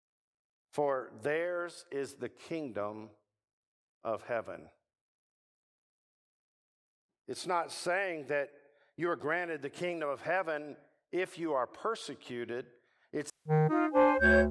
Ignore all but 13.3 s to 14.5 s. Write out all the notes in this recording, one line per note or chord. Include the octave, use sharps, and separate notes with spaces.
D#3
D#4 F4
D4 C5 G#5
D2 C#5 G6